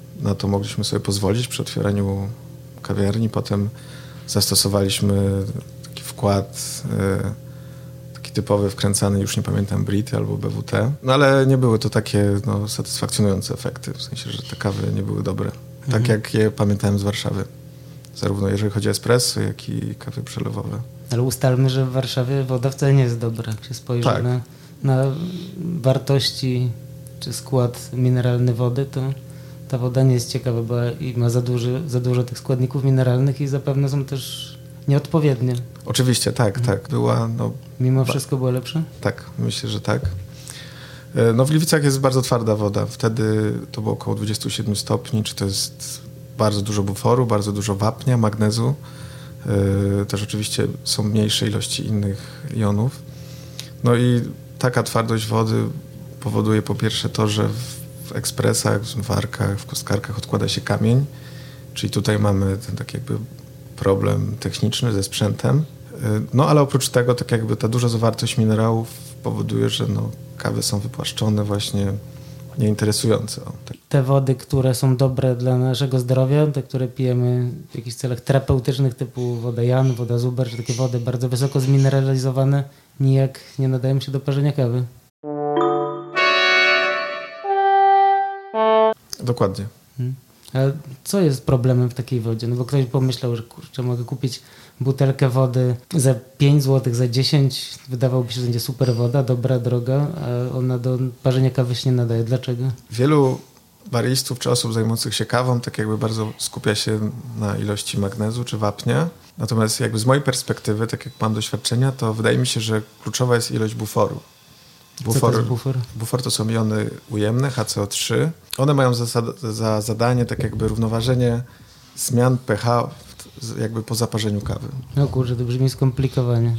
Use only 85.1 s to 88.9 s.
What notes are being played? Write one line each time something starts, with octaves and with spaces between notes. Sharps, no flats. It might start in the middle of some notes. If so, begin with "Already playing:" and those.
D3
F4 D#6
F#4 C#5 D5 E5
G4
A3